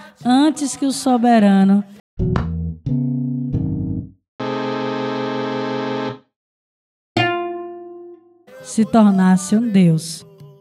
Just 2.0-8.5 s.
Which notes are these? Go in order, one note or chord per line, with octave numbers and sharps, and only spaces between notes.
D1 E2 B2 F#3
E2 A#3
C#3 B3
G#1 F#2 C3 D#3
C3 A3 C4 D#4 G#4
F4